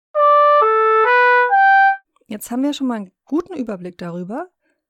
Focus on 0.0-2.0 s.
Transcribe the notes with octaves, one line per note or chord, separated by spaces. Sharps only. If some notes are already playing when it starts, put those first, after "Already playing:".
D5
A4
B4
G5